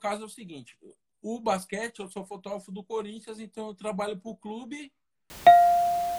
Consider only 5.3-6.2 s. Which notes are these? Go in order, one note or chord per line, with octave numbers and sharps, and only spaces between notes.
F5